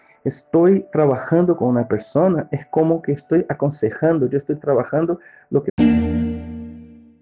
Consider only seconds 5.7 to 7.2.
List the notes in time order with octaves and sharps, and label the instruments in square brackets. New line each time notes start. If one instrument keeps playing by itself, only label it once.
[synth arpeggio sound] E2 A#3 D4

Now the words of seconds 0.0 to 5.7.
estoy trabajando con una persona, es como que estoy aconsejando, yo estoy trabajando lo que